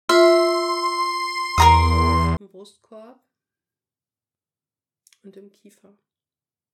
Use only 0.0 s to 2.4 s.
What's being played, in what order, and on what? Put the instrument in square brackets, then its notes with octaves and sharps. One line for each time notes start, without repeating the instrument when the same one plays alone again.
[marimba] F4 [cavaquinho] E5 [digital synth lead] C6
[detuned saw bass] E2 [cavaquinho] A#4 A#5 D#6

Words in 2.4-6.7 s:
dem Brustkorb und im Kiefer.